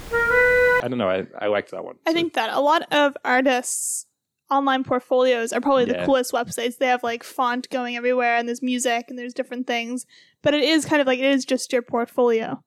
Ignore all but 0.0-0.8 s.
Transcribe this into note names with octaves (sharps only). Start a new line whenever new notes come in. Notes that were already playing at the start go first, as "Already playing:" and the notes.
A#4
B4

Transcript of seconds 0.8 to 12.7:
I, I don't know, I, I liked that one. I So- think that a lot of artists' online portfolios are probably the coolest websites. They have like font going everywhere and there's music and there's different things. But it is kind of like it is just your portfolio.